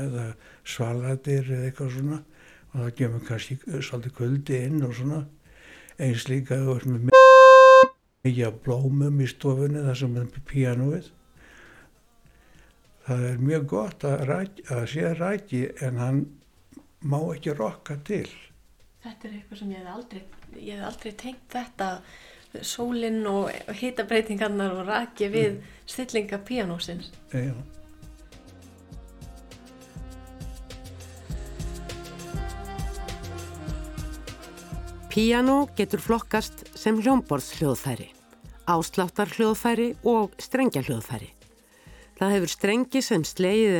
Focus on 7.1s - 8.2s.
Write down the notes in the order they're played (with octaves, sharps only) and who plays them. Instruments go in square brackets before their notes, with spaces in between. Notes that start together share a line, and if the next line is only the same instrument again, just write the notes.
[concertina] C5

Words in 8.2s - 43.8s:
mikið blómum í stofunni þar sem er pianoið það er mjög gott að, ræk, að sé ræki en hann má ekki rokka til. Þetta er eitthvað sem ég hef aldrei aldrei tengt þetta sólinn og hitabreitingarnar og ræki við mm. stillinga pianósins Já Piano getur flokkast sem hljómborðshljóðfæri, ásláttarhljóðfæri og strengjahljóðfæri. Það hefur strengi sem slegið